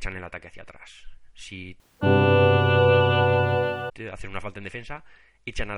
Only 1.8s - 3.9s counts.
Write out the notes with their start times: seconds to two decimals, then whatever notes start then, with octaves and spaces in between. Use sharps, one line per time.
2.03 G2 C3 B3 D4 F#4 B4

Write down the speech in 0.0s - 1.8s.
echan el ataque hacia atrás. Si